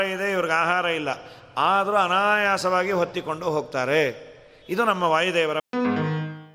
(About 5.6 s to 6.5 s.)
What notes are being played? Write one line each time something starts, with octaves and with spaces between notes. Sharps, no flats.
B3
G#2
D#3